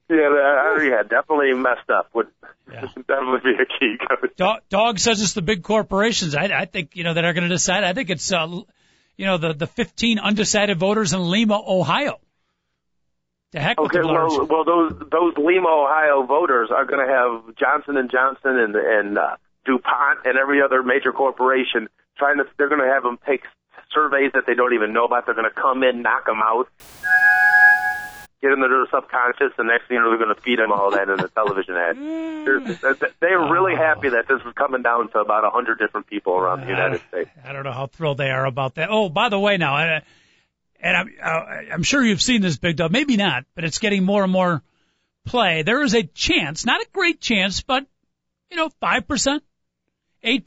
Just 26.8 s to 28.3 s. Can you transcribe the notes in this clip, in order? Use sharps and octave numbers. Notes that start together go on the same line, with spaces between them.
F#5 G#5 F#6 G#6